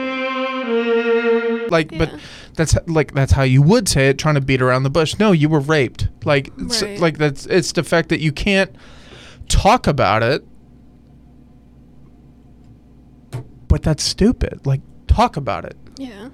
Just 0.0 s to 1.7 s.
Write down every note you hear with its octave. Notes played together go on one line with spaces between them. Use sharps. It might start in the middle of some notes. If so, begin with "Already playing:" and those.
Already playing: C4
A#3